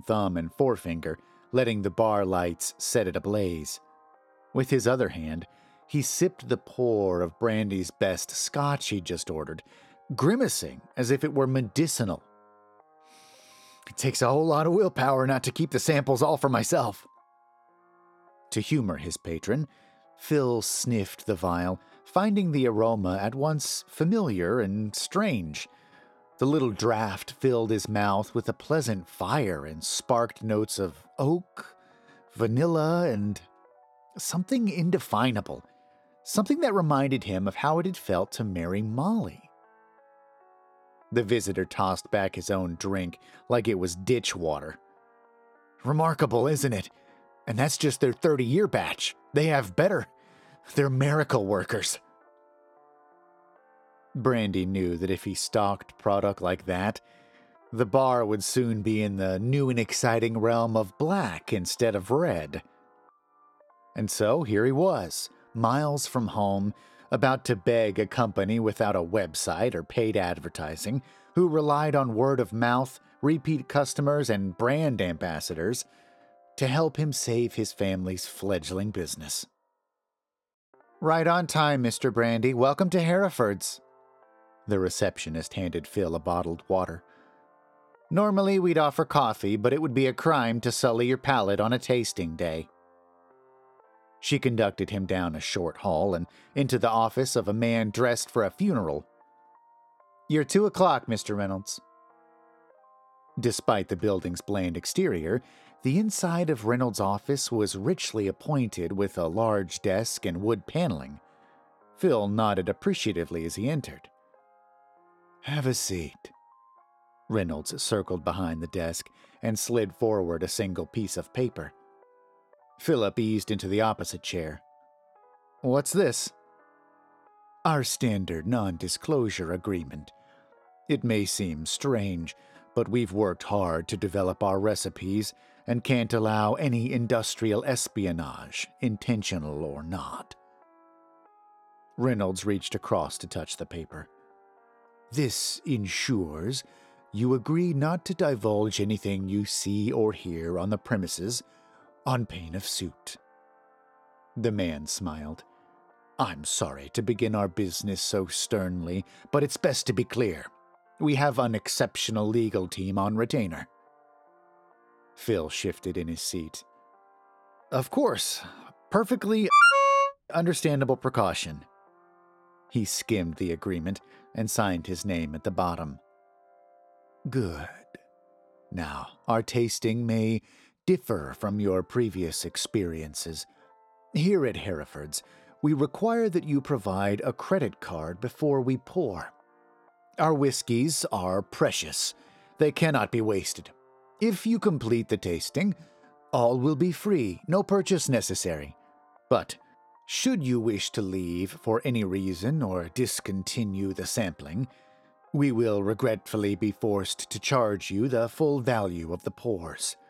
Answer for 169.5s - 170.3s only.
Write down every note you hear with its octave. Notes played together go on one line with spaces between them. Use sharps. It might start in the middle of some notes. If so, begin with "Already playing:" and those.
D6
F6
C#5